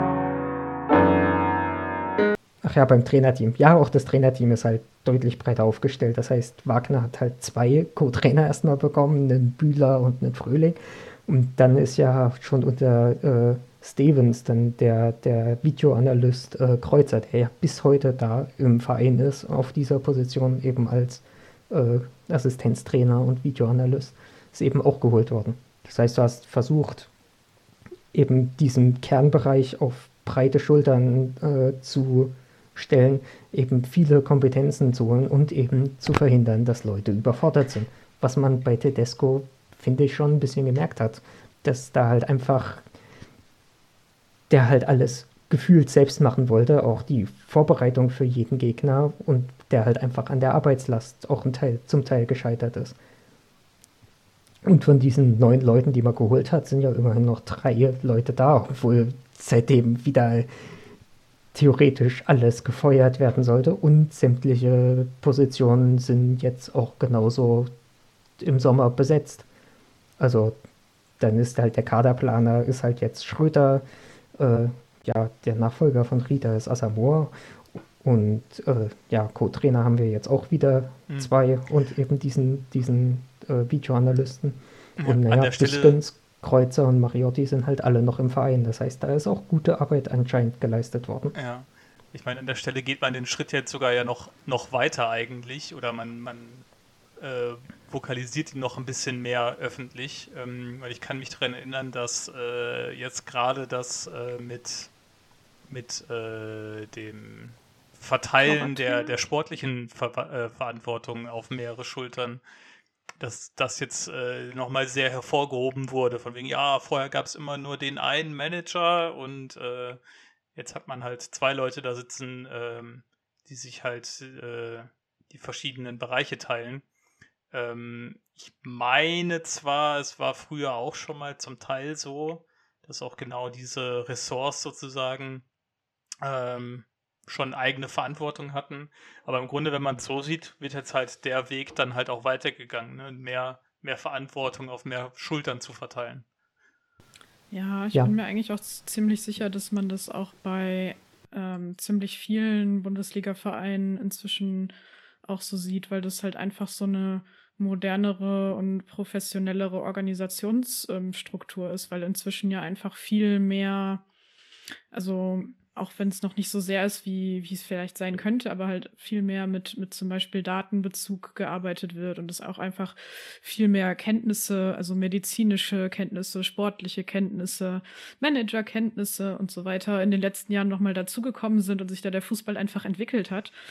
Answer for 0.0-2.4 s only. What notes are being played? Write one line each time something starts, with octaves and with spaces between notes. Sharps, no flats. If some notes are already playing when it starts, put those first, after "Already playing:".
Already playing: E2 C#3 F#3
F#2 E3 B3 D4 A4
G#3